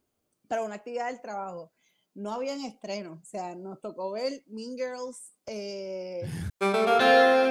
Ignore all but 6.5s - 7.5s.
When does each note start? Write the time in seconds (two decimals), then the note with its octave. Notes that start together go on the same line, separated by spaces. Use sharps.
6.61 G3
6.74 A3
6.87 A#3
7.00 C4 F4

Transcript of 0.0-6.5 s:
Para una actividad del trabajo. No habían estreno. O sea, nos tocó ver Mean Girls eh,